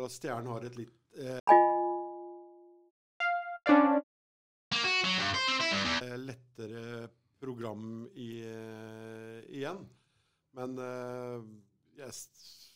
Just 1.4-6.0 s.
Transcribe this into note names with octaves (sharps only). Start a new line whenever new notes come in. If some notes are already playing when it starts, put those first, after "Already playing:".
F4 D#5 G#5 B5
F5
C#4 D4 C5 D5 F5
A#3
F#4
F#3
G2
C5
C4
E4
G2
E2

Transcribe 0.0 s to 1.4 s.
at Stjernen har et litt